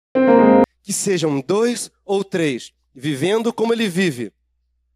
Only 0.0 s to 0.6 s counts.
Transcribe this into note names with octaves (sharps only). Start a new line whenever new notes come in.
C4
A#3
G#3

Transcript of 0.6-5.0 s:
Que sejam dois ou três, vivendo como ele vive.